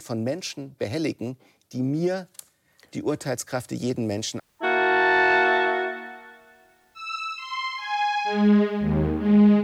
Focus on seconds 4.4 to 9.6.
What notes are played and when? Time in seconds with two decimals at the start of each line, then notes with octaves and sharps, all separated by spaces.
4.62 A#3 E4 F#4 A5
6.94 E6
7.36 C6
7.76 G#5
8.24 G#3
8.80 D#2
9.18 G#3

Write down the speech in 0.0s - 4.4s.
von Menschen behelligen, die mir die Urteilskraft, die jeden Menschen